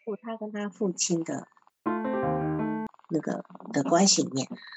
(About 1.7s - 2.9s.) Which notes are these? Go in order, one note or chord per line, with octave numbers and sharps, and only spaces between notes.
A3 F4
C4
G4
D#2
D#3
A3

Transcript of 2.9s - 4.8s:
那个的关系里面，